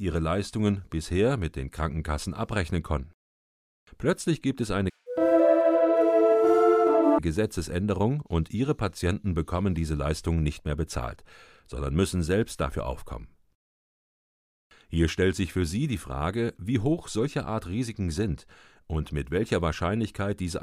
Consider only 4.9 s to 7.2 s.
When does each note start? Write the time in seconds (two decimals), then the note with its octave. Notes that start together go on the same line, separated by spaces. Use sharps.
5.07 B4
5.17 E4 C5
5.39 D5
5.60 C5
5.74 B4
5.88 A4
5.97 B4
6.02 A4
6.44 F4
6.87 D4 E4
7.02 D4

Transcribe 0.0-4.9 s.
Ihre Leistungen bisher mit den Krankenkassen abrechnen konnten. Plötzlich gibt es eine